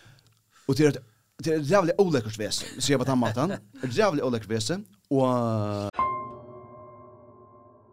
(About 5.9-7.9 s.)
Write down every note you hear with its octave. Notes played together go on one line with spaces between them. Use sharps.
C6